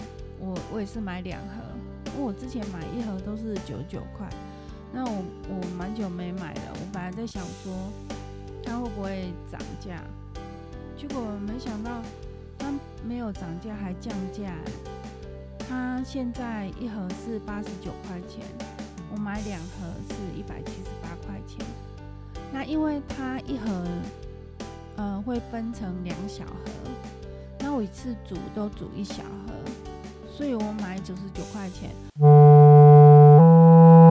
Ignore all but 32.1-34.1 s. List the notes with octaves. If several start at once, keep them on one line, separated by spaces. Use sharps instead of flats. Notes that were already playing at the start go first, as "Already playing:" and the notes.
D3
E3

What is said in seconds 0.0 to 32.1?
我我也是买两盒，因为我之前买一盒都是九十九块，那我我蛮久没买了，我本来在想说它会不会涨价，结果没想到它没有涨价，还降价，它现在一盒是八十九块钱，我买两盒是一百七十八块钱，那因为它一盒。呃，会分成两小盒，那我一次煮都煮一小盒，所以我买九十九块钱，